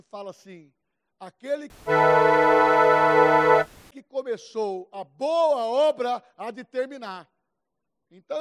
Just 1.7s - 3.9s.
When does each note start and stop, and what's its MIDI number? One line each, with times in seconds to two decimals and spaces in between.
1.88 3.61 51
1.88 3.61 69
1.88 3.61 71
1.88 3.61 76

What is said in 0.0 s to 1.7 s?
fala assim: aquele